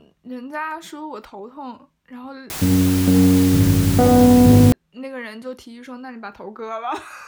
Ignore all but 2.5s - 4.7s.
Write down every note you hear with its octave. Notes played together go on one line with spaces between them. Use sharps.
F#2
F#2
G#1
B3
G#1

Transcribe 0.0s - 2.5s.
人家说我头痛，然后